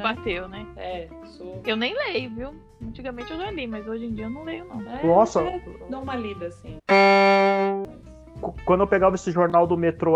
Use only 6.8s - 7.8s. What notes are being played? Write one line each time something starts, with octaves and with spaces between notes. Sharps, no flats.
G3